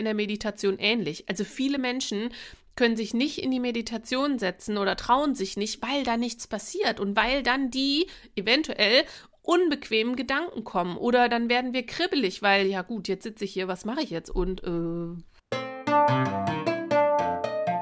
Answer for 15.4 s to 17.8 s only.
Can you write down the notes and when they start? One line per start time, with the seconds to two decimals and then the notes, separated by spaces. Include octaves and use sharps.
15.52 C4
15.87 D4
16.08 C3
16.25 G2
16.47 D#3
16.67 E4
16.91 D4
17.19 F2
17.44 D#5
17.67 F3